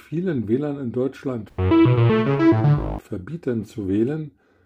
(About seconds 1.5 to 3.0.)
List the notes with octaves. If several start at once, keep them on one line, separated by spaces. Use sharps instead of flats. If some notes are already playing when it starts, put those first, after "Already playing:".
F#2
E4
B2
A#2
A3
C#3
E4
A2
D3
G#1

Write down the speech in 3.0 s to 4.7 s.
verbieten zu wählen,